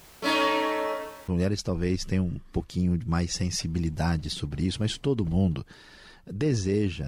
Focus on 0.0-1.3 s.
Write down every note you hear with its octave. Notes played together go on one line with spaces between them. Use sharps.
A3 C#4 D#4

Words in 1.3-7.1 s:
mulheres talvez tenham um pouquinho mais sensibilidade sobre isso, mas todo mundo deseja